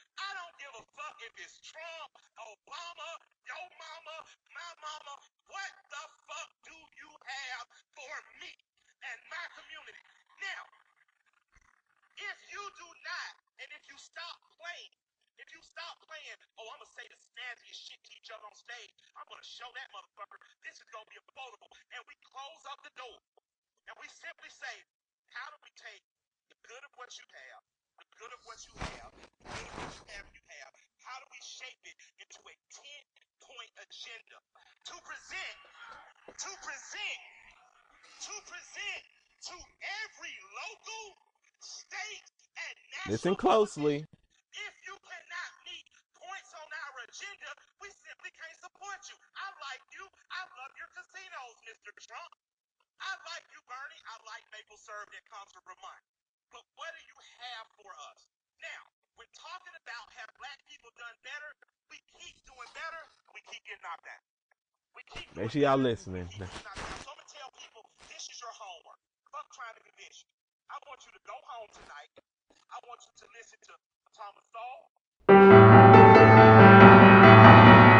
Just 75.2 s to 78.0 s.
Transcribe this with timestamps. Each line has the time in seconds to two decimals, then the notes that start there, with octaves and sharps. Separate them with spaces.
75.29 G3 G4
75.50 A2
75.72 B1 G4
75.94 B1 A4
76.15 A2 A4
76.37 A2
76.59 G3
76.80 B1
77.01 G3
77.23 A2
77.44 B1
77.66 B1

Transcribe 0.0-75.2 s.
I don't give a fuck if it's Trump, Obama, your mama, my mama. What the fuck do you have for me and my community? Now, if you do not, and if you stop playing, if you stop playing, oh, I'm gonna say the snazziest shit to each other on stage. I'm gonna show that motherfucker this is gonna be affordable. And we close up the door. And we simply say, how do we take the good of what you have, the good of what you have, the good of what you have you have, how do we shape it into a 10 point agenda to present, to present, to present to every local, state, and national Listen closely. if you cannot meet points on our agenda, we simply can't support you. I like you. I love your casinos, Mr. Trump. I like you, Bernie. I like maple syrup that comes from Vermont. But what do you have for us? Now, when talking about have black people done better, we keep doing better, we keep getting knocked down. We keep Make sure y'all listening. Tell people this is your homework. Fuck trying to convince you. I want you to go home tonight. I want you to listen to Thomas Sowell.